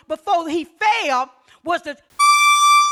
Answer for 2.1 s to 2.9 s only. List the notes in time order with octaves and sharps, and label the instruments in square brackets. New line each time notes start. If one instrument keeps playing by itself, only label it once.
[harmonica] D6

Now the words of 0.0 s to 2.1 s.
before he fell was to